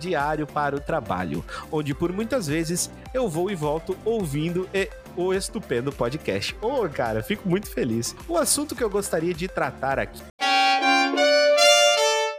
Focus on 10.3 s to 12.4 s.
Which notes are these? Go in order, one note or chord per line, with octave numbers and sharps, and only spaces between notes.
C#4 G5
C#4 F4 G5
D5 F#5
F5
A4